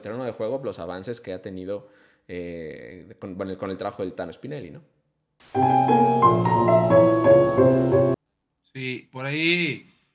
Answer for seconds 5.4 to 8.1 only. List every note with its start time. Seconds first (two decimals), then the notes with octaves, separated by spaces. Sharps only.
5.55 C3 G5
5.62 G#5
5.70 G5
5.88 A#3 G#5
6.22 A#1 C6
6.45 A#5
6.56 A#1
6.68 E5
6.90 E3 C#5
7.24 C#2 C#5
7.57 C3 C5
7.91 C3 C#5